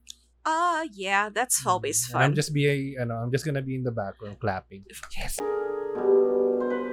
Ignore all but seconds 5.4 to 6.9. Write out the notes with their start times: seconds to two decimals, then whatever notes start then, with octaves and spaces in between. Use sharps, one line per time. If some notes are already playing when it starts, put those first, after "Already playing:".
Already playing: D3 G#4 A#4
5.95 B2 G3
6.60 C5
6.70 B4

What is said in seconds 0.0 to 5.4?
Ah, yeah, that's mm. always And I'm just be a, ano, I'm just gonna be in the background clapping. Yes.